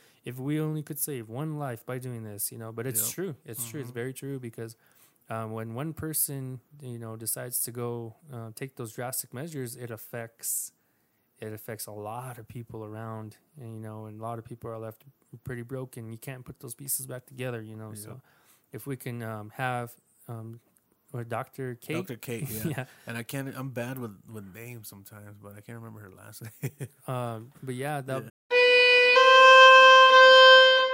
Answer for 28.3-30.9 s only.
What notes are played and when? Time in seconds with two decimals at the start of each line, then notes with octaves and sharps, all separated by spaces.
28.52 B4
29.15 C5
30.11 C5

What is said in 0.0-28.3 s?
if we only could save one life by doing this, you know, but it's Yep. true. It's true. It's Mhm. very true because um, when one person, you know, decides to go uh, take those drastic measures, it affects it affects a lot of people around, and you know, and a lot of people are left pretty broken. You can't put those pieces back together, you know. So. If we can um, have um, or Dr. Kate, Dr. Kate, yeah. yeah. And I can't. I'm bad with with names sometimes, but I can't remember her last name. Um, but yeah, that Yeah.